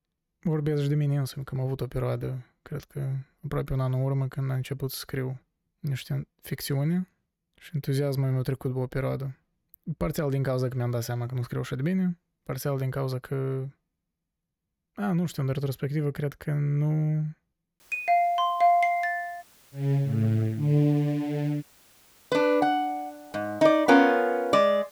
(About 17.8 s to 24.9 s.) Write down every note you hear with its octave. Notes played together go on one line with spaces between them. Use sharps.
D#7
F5
C6
F5
C7
A6
C#3
A2
D3
D4 B4
F#5
G#2
D#4 D5
B3 C#4 F4 A#4
G#3 D5